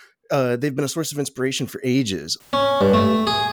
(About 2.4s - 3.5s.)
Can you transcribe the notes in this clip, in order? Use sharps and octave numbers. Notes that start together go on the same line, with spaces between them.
C#4
G2
A3
G#4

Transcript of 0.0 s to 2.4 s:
uh, they've been a source of inspiration for ages.